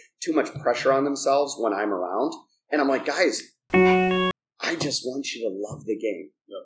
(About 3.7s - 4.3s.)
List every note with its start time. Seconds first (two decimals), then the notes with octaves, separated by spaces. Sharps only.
3.74 F#3 F#4
4.11 C#5